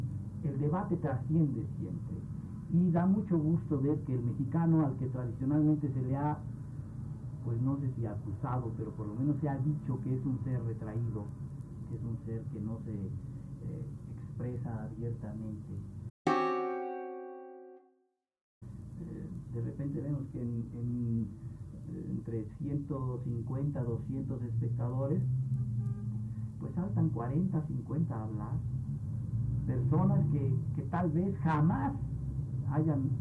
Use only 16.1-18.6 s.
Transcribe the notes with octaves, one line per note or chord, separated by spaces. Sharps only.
C4 C#4 F#4 G4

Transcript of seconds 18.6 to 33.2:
Eh, de repente vemos que en, entre 150, 200 espectadores, pues saltan 40, 50 a hablar. Personas que, tal vez jamás hayan